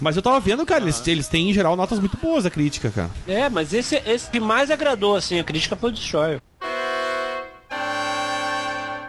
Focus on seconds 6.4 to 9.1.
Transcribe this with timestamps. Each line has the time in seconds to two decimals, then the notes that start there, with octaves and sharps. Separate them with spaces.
6.62 B3 E4 F#4 C5
7.71 A2 C4 D4 C#5 G5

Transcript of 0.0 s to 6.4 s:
Mas eu tava vendo, cara, eles, eles têm em geral notas muito boas da crítica, cara. É, mas esse, esse que mais agradou, assim, a crítica foi o Destroyer.